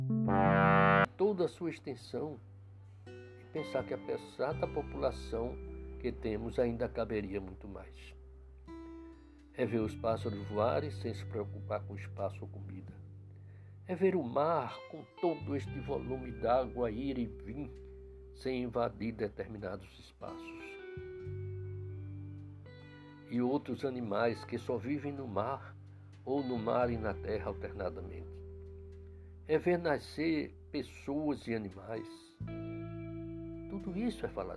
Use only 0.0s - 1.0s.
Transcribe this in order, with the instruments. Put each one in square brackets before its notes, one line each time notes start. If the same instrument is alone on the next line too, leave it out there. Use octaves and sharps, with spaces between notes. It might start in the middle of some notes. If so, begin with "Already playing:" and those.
Already playing: [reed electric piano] C3
A3
[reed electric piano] E2 [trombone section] G2
[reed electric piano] E3
E3